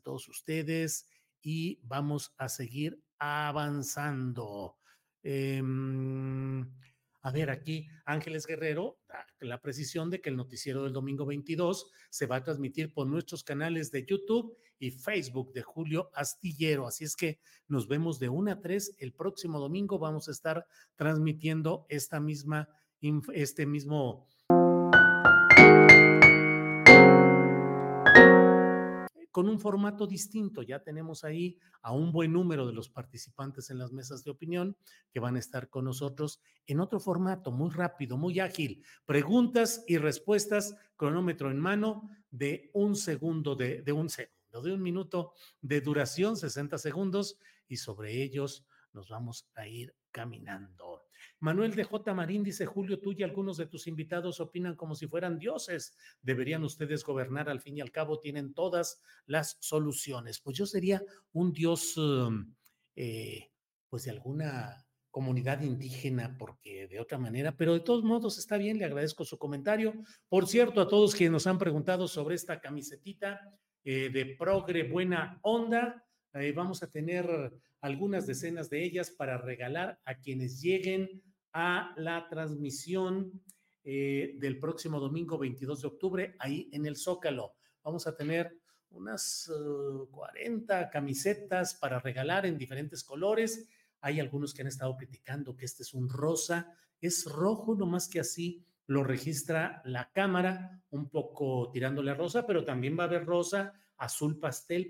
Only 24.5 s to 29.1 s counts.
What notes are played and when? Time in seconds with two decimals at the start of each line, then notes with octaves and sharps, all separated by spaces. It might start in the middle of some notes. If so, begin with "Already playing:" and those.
Already playing: F3 C4 F4
24.93 F#6
25.25 F6
25.50 C7
25.57 D#3 G#3 D#4 F#4 C#7
25.89 C7
26.22 C#7
26.86 C#3 F#3 C4 F#4 A#4 C7
28.06 G#6
28.15 F#3 C4 F#4 A#4 A#6